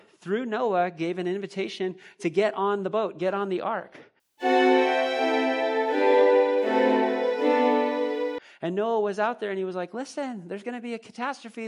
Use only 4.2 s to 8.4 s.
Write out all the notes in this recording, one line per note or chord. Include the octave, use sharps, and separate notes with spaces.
C4 F#4 A4 F#5 A5
E5 G5
C4 E4 A4
A4
D4 G4 B4
A3 C4 F#4 A4 B4
B4
B3 D4 A4
B4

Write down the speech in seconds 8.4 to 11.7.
And Noah was out there and he was like, listen, there's going to be a catastrophe.